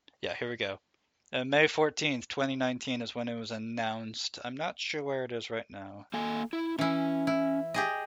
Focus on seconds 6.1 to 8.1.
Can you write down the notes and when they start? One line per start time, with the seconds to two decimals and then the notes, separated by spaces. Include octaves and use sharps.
6.14 A#3 A4 G#5
6.53 E4
6.78 E3 C#4 E4
7.27 E4
7.74 G4 G#4 D#5